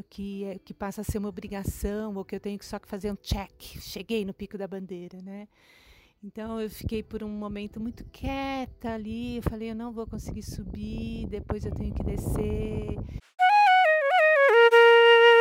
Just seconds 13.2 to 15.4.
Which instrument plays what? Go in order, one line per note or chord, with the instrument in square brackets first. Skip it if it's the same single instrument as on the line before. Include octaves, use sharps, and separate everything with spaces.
[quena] F#5
G#5
F#5
D#5
C#5
F#5
D#5
C#5
G#4
A#4
A#4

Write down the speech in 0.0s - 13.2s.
que é, que passa a ser uma obrigação ou que eu tenho que só que fazer um check. Cheguei no pico da bandeira, né? Então eu fiquei por um momento muito quieta ali, eu falei, eu não vou conseguir subir, depois eu tenho que descer,